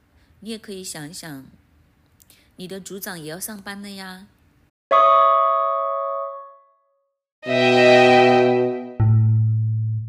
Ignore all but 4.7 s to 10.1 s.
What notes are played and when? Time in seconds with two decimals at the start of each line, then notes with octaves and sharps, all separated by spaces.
4.91 C#5 E5 C#6 D#6
7.48 B2 D#5 E5 G5
9.00 A2